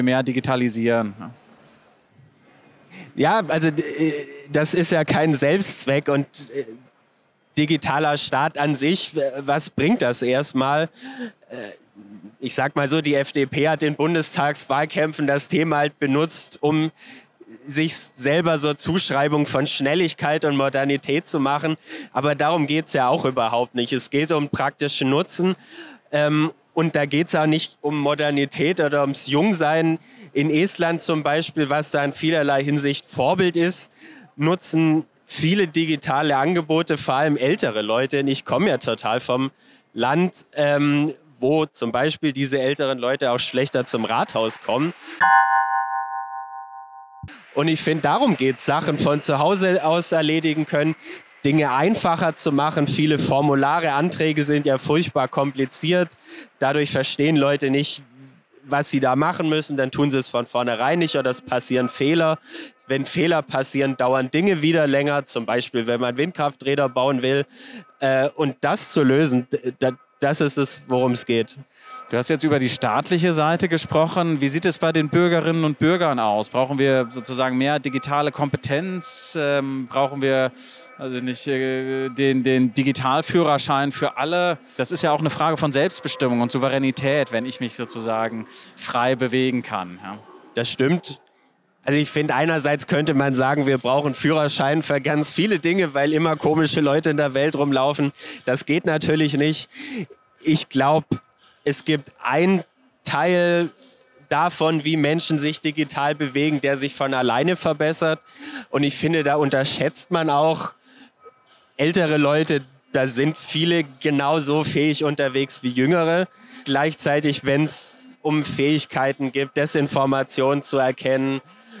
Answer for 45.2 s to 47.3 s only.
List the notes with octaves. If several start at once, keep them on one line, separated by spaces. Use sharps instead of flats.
G5 A#5 C6 F#6 G#6 A6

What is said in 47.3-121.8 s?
Und ich finde, darum geht es, Sachen von zu Hause aus erledigen können, Dinge einfacher zu machen. Viele Formulare, Anträge sind ja furchtbar kompliziert. Dadurch verstehen Leute nicht, was sie da machen müssen. Dann tun sie es von vornherein nicht oder es passieren Fehler. Wenn Fehler passieren, dauern Dinge wieder länger. Zum Beispiel, wenn man Windkrafträder bauen will. Äh, und das zu lösen, das ist es, worum es geht. Du hast jetzt über die staatliche Seite gesprochen. Wie sieht es bei den Bürgerinnen und Bürgern aus? Brauchen wir sozusagen mehr digitale Kompetenz? Ähm, brauchen wir also nicht äh, den, den Digitalführerschein für alle? Das ist ja auch eine Frage von Selbstbestimmung und Souveränität, wenn ich mich sozusagen frei bewegen kann. Ja. Das stimmt. Also ich finde, einerseits könnte man sagen, wir brauchen Führerschein für ganz viele Dinge, weil immer komische Leute in der Welt rumlaufen. Das geht natürlich nicht. Ich glaube, es gibt ein Teil davon, wie Menschen sich digital bewegen, der sich von alleine verbessert. Und ich finde, da unterschätzt man auch ältere Leute. Da sind viele genauso fähig unterwegs wie jüngere. Gleichzeitig, wenn es um Fähigkeiten gibt, Desinformation zu erkennen,